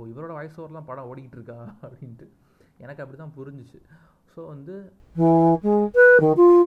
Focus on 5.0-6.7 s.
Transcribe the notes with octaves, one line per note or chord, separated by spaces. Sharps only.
E3
G#3
B4
D#3
F4